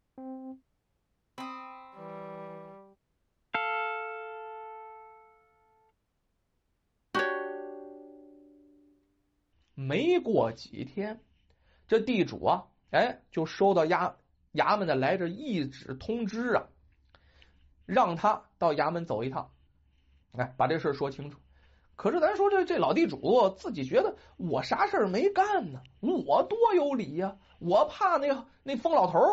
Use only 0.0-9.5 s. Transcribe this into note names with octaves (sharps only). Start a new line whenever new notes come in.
C4
C4 B5 D#6
E3 G3
A4 F5
D4 F#4 G4 C#5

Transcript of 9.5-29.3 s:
没过几天，这地主啊，哎，就收到衙衙门的来这一纸通知啊，让他到衙门走一趟。哎，把这事说清楚。可是咱说这这老地主自己觉得我啥事儿没干呢，我多有理呀！我怕那那疯老头，